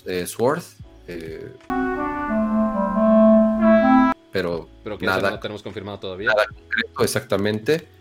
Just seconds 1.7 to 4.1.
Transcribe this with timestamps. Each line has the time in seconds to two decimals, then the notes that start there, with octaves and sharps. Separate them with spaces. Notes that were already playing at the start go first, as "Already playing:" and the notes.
Already playing: C4 F#4
1.96 D4
2.29 A3 C4
2.51 A3
2.73 G3
2.95 A3
3.60 A3 E4
3.82 C4